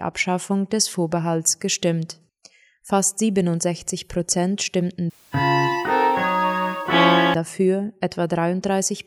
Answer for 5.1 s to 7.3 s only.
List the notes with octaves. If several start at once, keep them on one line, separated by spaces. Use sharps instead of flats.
C#3 F4 A5 B5
C4 D#4 F#4 A4 A#4
F#3 D#4 C#5
F3 C#4 E4 F#4 A4 F#5 B5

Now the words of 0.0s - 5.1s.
Abschaffung des Vorbehalts gestimmt. Fast 67 Prozent stimmten